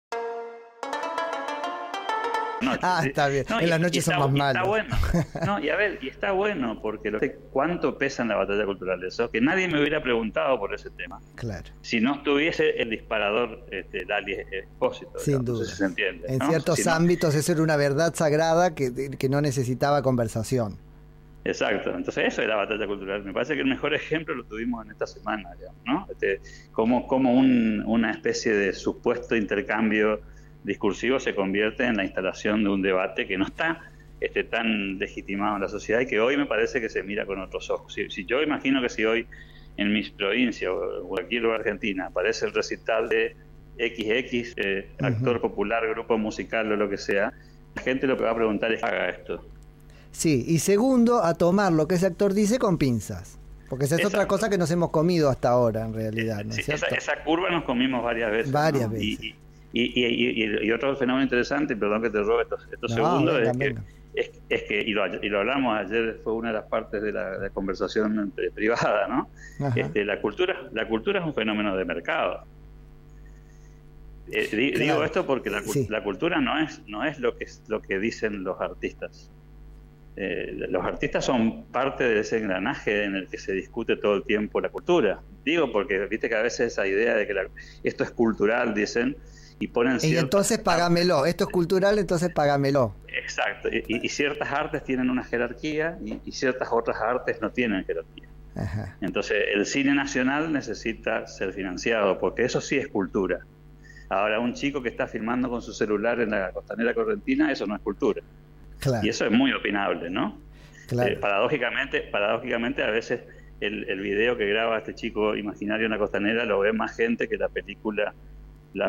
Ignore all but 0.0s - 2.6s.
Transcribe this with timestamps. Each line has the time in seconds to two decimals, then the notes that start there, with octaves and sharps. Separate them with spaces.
0.12 A#3
0.83 C#4
0.93 D4
1.03 E4
1.18 E4
1.33 C#4
1.48 D4
1.64 F4
1.94 G4
2.09 A4
2.24 A#4
2.34 A4